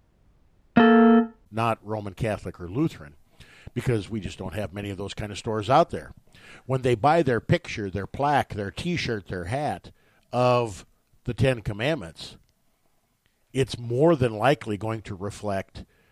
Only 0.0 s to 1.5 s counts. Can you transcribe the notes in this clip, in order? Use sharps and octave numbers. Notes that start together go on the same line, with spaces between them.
A#3 A4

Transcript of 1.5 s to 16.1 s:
not Roman Catholic or Lutheran, because we just don't have many of those kind of stores out there. When they buy their picture, their plaque, their t shirt, their hat of the Ten Commandments, it's more than likely going to reflect